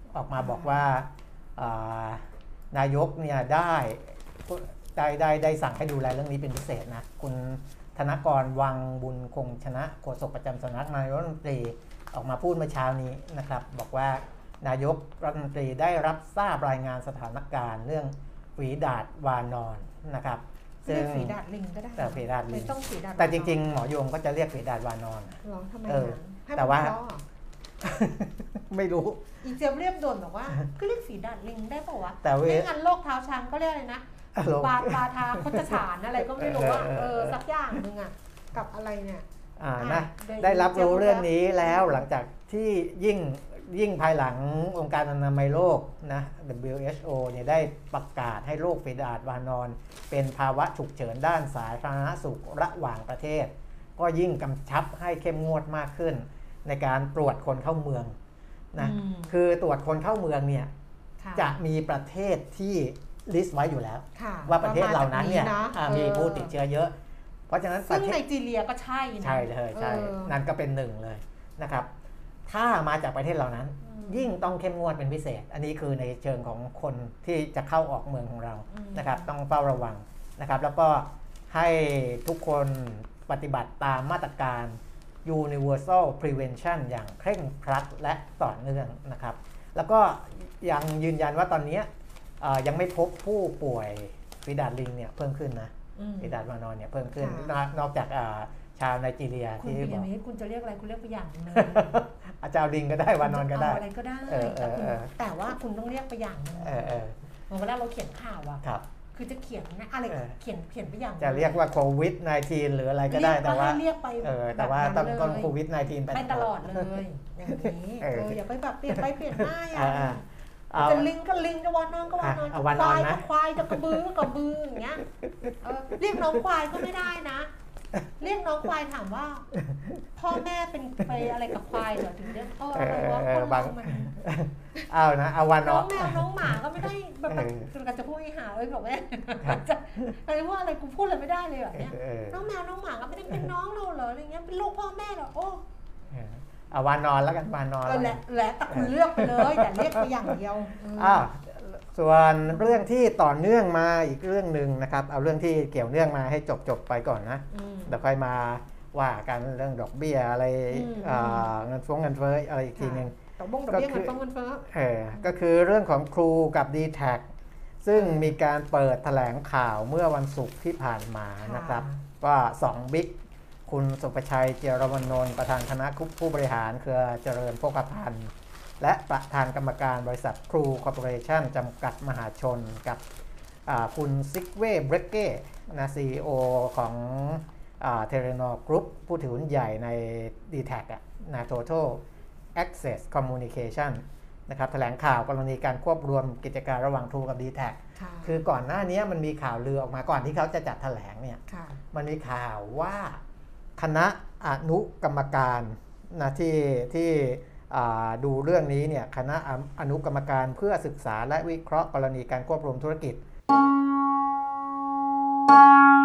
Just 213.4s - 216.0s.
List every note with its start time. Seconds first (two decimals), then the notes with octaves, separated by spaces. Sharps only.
213.49 C#4
215.48 C#4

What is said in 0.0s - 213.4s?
ออกมาบอกว่าอ่านายกเนี่ยได้ได้ได้ได้สั่งให้ดูแลเรื่องนี้เป็นพิเศษนะคุณธนกรวังบุญคงชนะโฆษกประจำสำนักนายกรัฐมนตรีออกมาพูดเมื่อเช้านี้นะครับ บอกว่านายกรัฐมนตรีได้รับทราบรายงานสถานการณ์เรื่องฝีดาดวานอนนะครับเรียกฝีดาดลิงก็ได้แต่ฝีดาดลิไม่งต้องฝีดาดแต่จริงๆ หมอโยมก็จะเรียกฝีดาดวานอนๆหรอทำไมเอออะให้แต่ว่ามันเพระอะไม่รู้อีเจียมเรียบด่วนบอกว่าก็เรียกฝีดาดลิงได้ป่าวะแต่เว ไม่งั้นโรคเท้าช้างก็เรียกอะไรนะอารมณ์ บาดบาทาโคจฉานอะไรก็ไม่รู้ว่าเออเอเอออ สักอย่างหนึ่งอะกับอะไรเนี่ยอ่าอะนะเดี๋ยวได้รับรู้จะรู้เรื่องนี้แล้วหลังจากที่ยิ่งยิ่งภายหลังองค์การอนามัยโลกนะ WHO เนี่ยได้ ประกาศให้โรคฝีดาดวานอนเป็นภาวะฉุกเฉินด้านสาธารณสุขระหว่างประเทศก็ยิ่งกำชับให้เข้มงวดมากขึ้นในการตรวจคนเข้าเมืองนะอืมคือตรวจคนเข้าเมืองเนี่ยค่จะมีประเทศที่ลิสต์ไว้อยู่แล้วค่ะว่าประเทศเหล่านั้นเนี่ยว่อ่ามาจากมีผู้ติดเชื้อเยอะเพราะฉะนั้นปซึ่ระงเทไนศจีเรียก็ใช่นะใช่เลยใช่เออนั่นก็เป็นหนึ่งเลยนะครับถ้ามาจากประเทศเหล่านั้นอืมยิ่งต้องเข้มงวดเป็นพิเศษ อันนี้คือในเชิงของคนที่จะเข้าออกเมืองของเราอืมนะครับ ต้องเฝ้าระวังนะครับ แล้วก็ให้ทุกคนปฏิบัติตามมาตรการ universal prevention อย่างเคร่งครัดและต่อเนื่องนะครับ แล้วก็ยังยืนยันว่าตอนนี้เอ่อยังไม่พบผู้ป่วยฝีดาดลิงเนี่ยเพิ่มขึ้นนะอืมฝีดาดวานอนเนี่ยเพิ่มขึ้นค่ะนอกนอกจากอ่าชาวไนจีเรียคุณที่ปิบยอกมิตรคุณจะเรียกอะไรคุณเรียกไปอย่างหนึงเลยอาจารย์ลิงก็ได้วานอนก็ได้เาอะไรก็ได้เออเออแต่คุณเออแต่ว่าคุณต้องเรียกไปอย่างหนึงเออเออเหมือนเวลาเราเขียนข่าวอะครับคือคือจะเขียนนะอะไรเออ เขียนเขียนไปอย่างจะเรียกว่าโควิด -19 หรืออะไรก็ได้เรียแต่ว่าให้เรียกไปเออแต่ว่าแบบต้องนั้นต้องเลย โควิด -19 ไปไปตลอดเลย อย่างนี้เอเออ ออย่าไปแบบเปลี่ยนไปเปลี่ยนมาอย่าอ่าอ่าเอา จะลิงก็ลิงจะวานอนก็วานอนอะเอาจะวานคอนวายนะ ก็ควายจะกระบือก็กระบืออย่างเงี้ยเออเรียกน้องควายก็ไม่ได้นะเรียกน้องควายถามว่าพ่อแม่เป็นไปอะไรกับควายเหรอถึงเรียกเอออะไรวะเออคนบางเรามันเอานะเอาวันน้เนาะองแมวน้องหมาก็ไม่ได้แบบเออคือกันจะพูดไอ้หาเอ้ยบอกแม่ครับจะอะไรว่าอะไรกูพูดอะไรไม่ได้เลยแบบเนี้ยเออน้องแมวน้องหมาก็ไม่ได้เป็นน้องเราเหรออะไรเงี้ยเป็นลูกพ่อแม่เหรอโอ้เออเอาวันนอนแล้วกันวันนอนเอแล้วอกัแหละนแหละแต่คุณเลือกไปเลยแต่เรียกไปอย่างเดียวเออออ้าวส่วนเรื่องที่ต่อเนื่องมาอีกเรื่องหนึ่งนะครับ เอาเรื่องที่เกี่ยวเนื่องมาให้จบจบไปก่อนนะอืมเดี๋ยวค่อยมาว่ากันเรื่องดอกเบี้ยอะไร อืมอ่าเงินฟ้องเงินเฟ้ออะไรอีกทีหนึ่งดอกบงดอกเบี้ยก็คือเงินฟ้องเงินเฟ้อเออก็คือเรื่องของครูกับ d t แท ซึ่งมีการเปิดแถลงข่าวเมื่อวันศุกร์ที่ผ่านมานะครับ ว่า2บิ๊ก คุณศุภชัยเจียรวนนท์ประธานคณะผู้บริหารเครือเจริญโภคภัณฑ์และประธานกรรมการบริษัททรูคอร์ปอเรชั่นจำกัดมหาชนกับอ่าคุณซิกเว่เบรกเก้ นะ CEO ของ Telenor Group ผู้ถือหุ้นใหญ่ใน dtac อะ นะ Total Access Communication นะครับแถลงข่าวกรณีการควบรวมกิจการระหว่าง True กับ dtac ค่ะคือก่อนหน้านี้มันมีข่าวลือออกมาก่อนที่เขาจะจัดแถลงเนี่ยค่ะมันมีข่าวว่าคณะอนุกรรมการนะที่ที่อ่าดูเรื่องนี้เนี่ยคณะอนุกรรมการเพื่อศึกษาและวิเคราะห์กรณีการควบรวมธุรกิจ